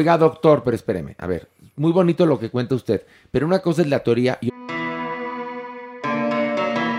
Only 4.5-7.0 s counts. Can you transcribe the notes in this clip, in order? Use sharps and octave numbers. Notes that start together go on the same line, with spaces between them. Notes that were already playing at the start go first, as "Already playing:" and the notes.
Already playing: B3
E3
D3 A#3
D3
F#3 A#3
E3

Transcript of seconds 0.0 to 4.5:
Oiga, doctor, pero espéreme. A ver, muy bonito lo que cuenta usted, pero una cosa es la teoría y